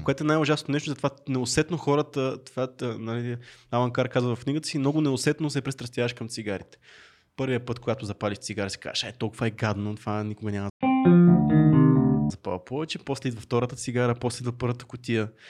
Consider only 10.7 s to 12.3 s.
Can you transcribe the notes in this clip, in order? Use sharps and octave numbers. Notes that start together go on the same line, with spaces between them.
C4
F3
D2
D#3
C3
D2